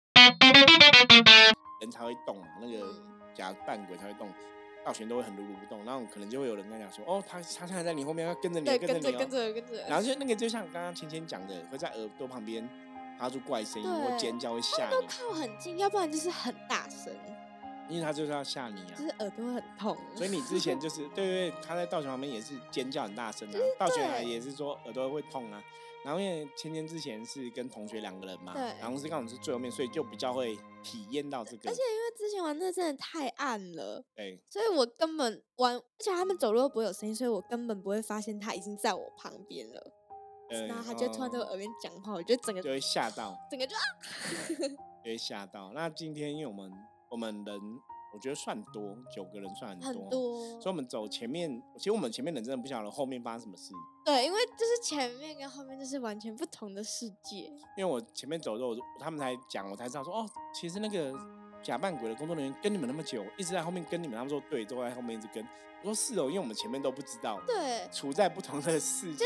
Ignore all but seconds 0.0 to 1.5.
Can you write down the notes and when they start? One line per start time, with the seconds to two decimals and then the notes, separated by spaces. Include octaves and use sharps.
0.16 B3
0.42 C4
0.55 C#4
0.68 E4
0.81 D4
0.94 B3
1.10 A#3
1.27 A3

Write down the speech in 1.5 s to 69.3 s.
人才会动嘛，那个假扮鬼才会动，倒悬都会很如如不动。然后可能就会有人跟他讲说：“哦，他他现在在你后面，要跟着你，跟着你，跟着跟着。”然后就那个就像刚刚芊芊讲的，会在耳朵旁边发出怪声音或尖叫，会吓你。都靠很近，要不然就是很大声。因为他就是要吓你啊，就是耳朵很痛， 所以你之前就是对对，他在道玄旁边也是尖叫很大声啊，道玄也是说耳朵会痛啊。然后因为芊芊之前是跟同学两个人嘛，然后是刚好是最后面，所以就比较会体验到这个。而且因为之前玩那真的太暗了，对，所以我根本玩，而且他们走路又不会有声音，所以我根本不会发现他已经在我旁边了。然后他就突然在我耳边讲话，我觉得整个就会吓到，整个就啊，就会吓到。那今天因为我们。我们人我觉得算多，九个人算很多，所以我们走前面。其实我们前面人真的不晓得后面发生什么事。对，因为就是前面跟后面就是完全不同的世界。因为我前面走的时候，他们才讲，我才知道说，哦，其实那个假扮鬼的工作人员跟你们那么久，一直在后面跟你们。他们说对，都在后面一直跟。我说是哦，因为我们前面都不知道，对，处在不同的世界。